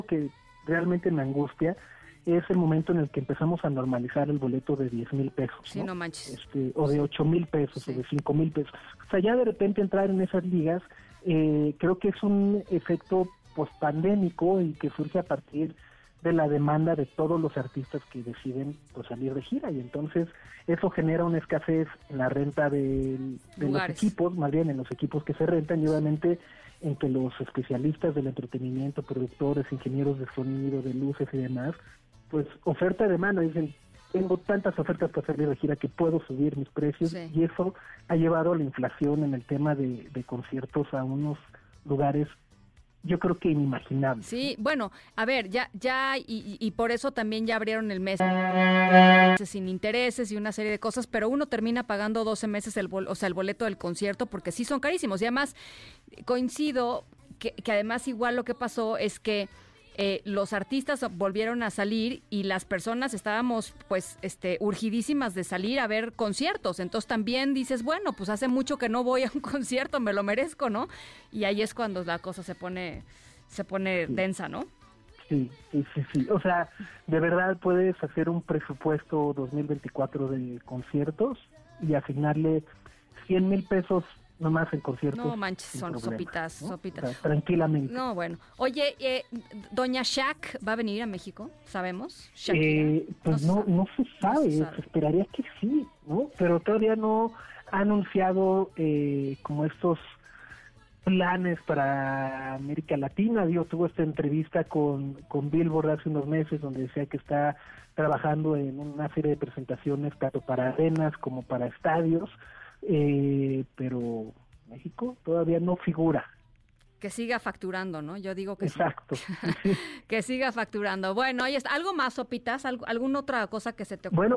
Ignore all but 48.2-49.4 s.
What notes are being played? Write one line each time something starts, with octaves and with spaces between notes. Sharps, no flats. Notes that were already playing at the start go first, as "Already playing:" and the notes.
Already playing: F#3
F#3
F#3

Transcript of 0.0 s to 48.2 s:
que realmente me angustia, es el momento en el que empezamos a normalizar el boleto de 10 mil pesos. Sí, no, manches. Este, o de 8 mil pesos, o de 5 mil pesos. O sea, ya de repente entrar en esas ligas, eh, creo que es un efecto post-pandémico y que surge a partir de la demanda de todos los artistas que deciden pues, salir de gira y entonces eso genera una escasez en la renta de, los equipos, más bien en los equipos que se rentan y obviamente en que los especialistas del entretenimiento, productores, ingenieros de sonido, de luces y demás, pues oferta de mano, dicen, tengo tantas ofertas para salir de gira que puedo subir mis precios y eso ha llevado a la inflación en el tema de, de conciertos a unos lugares yo creo que inimaginable. Sí, bueno, a ver, ya, ya, y, y, por eso también ya abrieron el mes